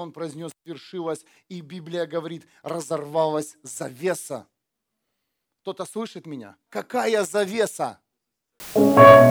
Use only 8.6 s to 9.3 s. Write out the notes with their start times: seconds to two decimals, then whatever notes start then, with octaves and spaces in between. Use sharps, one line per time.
8.76 G#3 C#4
8.97 B2 C#5 E5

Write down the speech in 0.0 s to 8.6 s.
Он произнес «свершилось», и Библия говорит «разорвалась завеса». Кто-то слышит меня? Какая завеса?